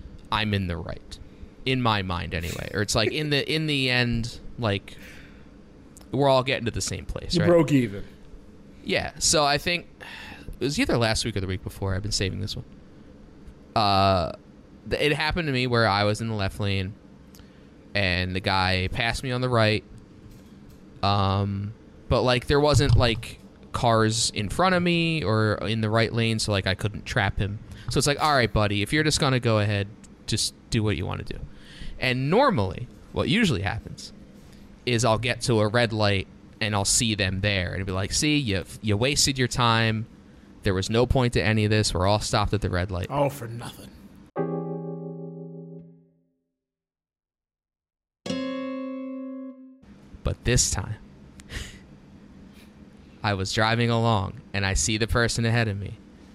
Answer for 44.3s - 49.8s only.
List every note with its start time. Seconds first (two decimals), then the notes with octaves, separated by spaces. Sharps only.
44.36 E3 C4 G4 G#4 C#5 D5
48.26 C4 C#5